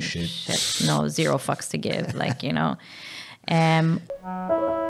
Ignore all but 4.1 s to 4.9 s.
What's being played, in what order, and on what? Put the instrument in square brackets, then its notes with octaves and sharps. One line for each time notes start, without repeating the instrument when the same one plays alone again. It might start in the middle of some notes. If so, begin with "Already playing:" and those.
Already playing: [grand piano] C#5
[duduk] F#3
[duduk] E4 [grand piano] E5
[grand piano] C#5
E5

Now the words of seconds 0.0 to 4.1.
shit. No, zero fucks to give. Like, you know, Um,